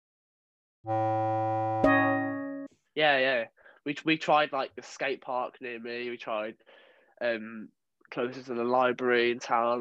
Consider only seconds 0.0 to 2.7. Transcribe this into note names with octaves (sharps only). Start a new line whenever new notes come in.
A2
C#4 C#5 D#5